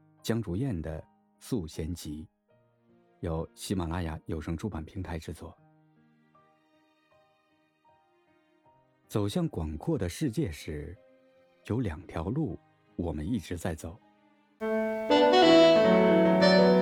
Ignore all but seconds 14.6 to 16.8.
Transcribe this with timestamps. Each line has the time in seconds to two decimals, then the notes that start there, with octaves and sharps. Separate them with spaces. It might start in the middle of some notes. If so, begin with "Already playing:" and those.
Already playing: A3
15.10 B3 D4
15.32 F#4
15.42 E3 E4
15.76 A3
15.84 F#3
15.92 A3
16.08 E3
16.25 F#3
16.41 F#3 D5
16.58 B3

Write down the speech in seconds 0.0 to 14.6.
江竹燕的《素贤集》，由喜马拉雅有声出版平台制作。走向广阔的世界时，有两条路，我们一直在走。